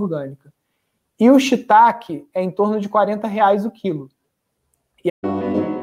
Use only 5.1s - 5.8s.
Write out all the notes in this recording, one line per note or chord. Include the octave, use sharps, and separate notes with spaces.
G2 F#4
G2 B3
G#2
F#3